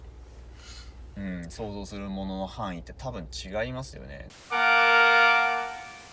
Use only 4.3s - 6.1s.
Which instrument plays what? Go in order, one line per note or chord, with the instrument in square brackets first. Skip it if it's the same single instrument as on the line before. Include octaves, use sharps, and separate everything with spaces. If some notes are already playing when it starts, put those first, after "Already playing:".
[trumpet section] A#3 A#4 F5 F#5 A5 D6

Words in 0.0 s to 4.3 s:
うん想像するものの範囲って多分違いますよね。